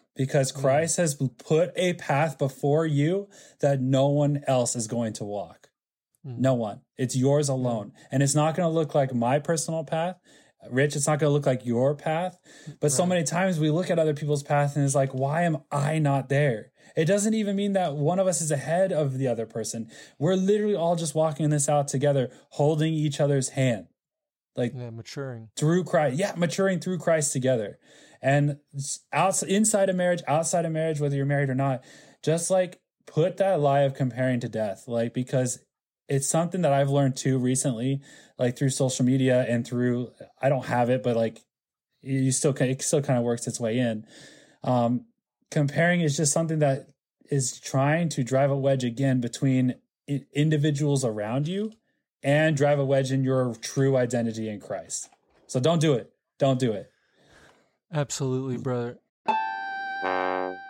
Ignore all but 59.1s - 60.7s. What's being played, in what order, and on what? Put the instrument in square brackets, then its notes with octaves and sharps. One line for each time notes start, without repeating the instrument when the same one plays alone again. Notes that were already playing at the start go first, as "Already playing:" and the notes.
[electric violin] G5 [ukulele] A5
[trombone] F#2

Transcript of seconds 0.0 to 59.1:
because mm. Christ has put a path before you that no one else is going to walk. Mm. No one. It's yours mm. alone. And it's not going to look like my personal path. Rich, it's not going to look like your path. But so many times we look at other people's path and it's like, why am I not there? It doesn't even mean that one of us is ahead of the other person. We're literally all just walking this out together, holding each other's hand. Like Yeah, maturing. through Christ. Yeah, maturing through Christ together. And outside, inside of marriage, outside of marriage, whether you're married or not, just like put that lie of comparing to death. Like, because it's something that I've learned too recently, like through social media and through, I don't have it, but like you still, can, it still kind of works its way in. Um, comparing is just something that is trying to drive a wedge again between individuals around you and drive a wedge in your true identity in Christ. So don't do it. Don't do it. Absolutely, brother.